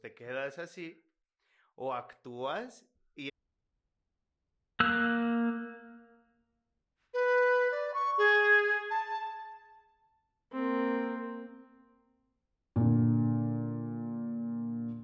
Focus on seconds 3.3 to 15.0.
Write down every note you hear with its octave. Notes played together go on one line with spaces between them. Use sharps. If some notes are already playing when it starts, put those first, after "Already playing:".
A#3 E6 F#6
B4
D5
C#6
G#4
A5
A#3 C4
A#2 D3